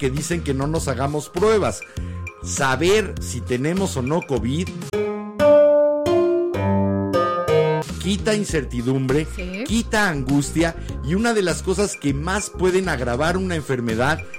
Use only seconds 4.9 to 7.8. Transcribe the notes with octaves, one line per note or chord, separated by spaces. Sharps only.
G#3
D4
F4
G2
F3
D#3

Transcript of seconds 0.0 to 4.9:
que dicen que no nos hagamos pruebas. Saber si tenemos o no COVID